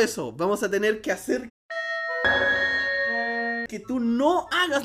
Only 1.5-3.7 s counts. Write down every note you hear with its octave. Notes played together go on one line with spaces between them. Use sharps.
E5 A#6
B4
C#5 G#6
A#6
A#3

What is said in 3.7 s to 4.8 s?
que tú no hagas